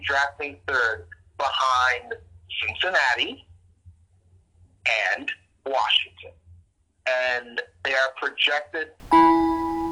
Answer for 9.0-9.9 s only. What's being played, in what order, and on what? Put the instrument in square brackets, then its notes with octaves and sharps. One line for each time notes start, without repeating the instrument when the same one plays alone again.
[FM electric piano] E4 G#5 [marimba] B5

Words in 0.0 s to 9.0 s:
drafting third behind Cincinnati and Washington. And they are projected